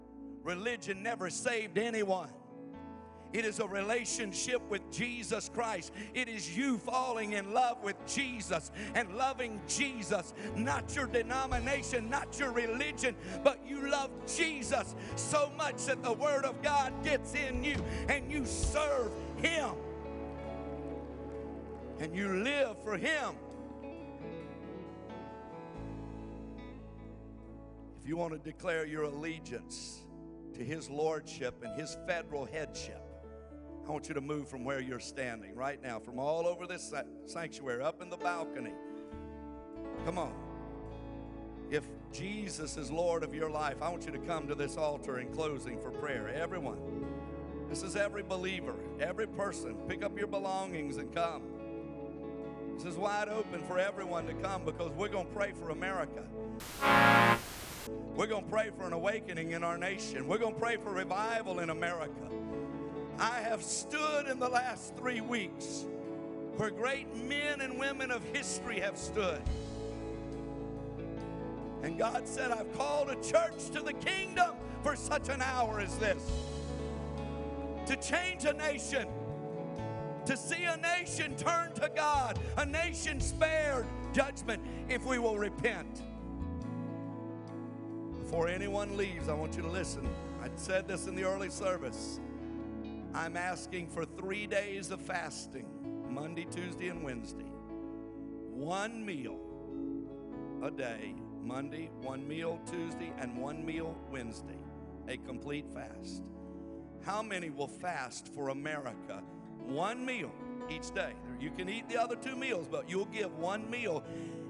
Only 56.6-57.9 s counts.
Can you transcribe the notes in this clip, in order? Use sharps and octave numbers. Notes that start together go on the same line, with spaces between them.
A#2 F3 G#3 C#4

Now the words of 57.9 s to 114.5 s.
We're going to pray for an awakening in our nation. We're going to pray for revival in America. I have stood in the last three weeks where great men and women of history have stood. And God said, I've called a church to the kingdom for such an hour as this to change a nation, to see a nation turn to God, a nation spared judgment if we will repent. Before anyone leaves, I want you to listen. I said this in the early service. I'm asking for three days of fasting Monday, Tuesday, and Wednesday. One meal a day, Monday, one meal Tuesday, and one meal Wednesday. A complete fast. How many will fast for America? One meal each day. You can eat the other two meals, but you'll give one meal.